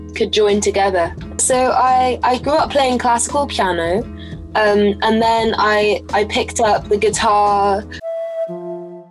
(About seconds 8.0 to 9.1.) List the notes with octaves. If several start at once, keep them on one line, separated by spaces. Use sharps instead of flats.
E5
F3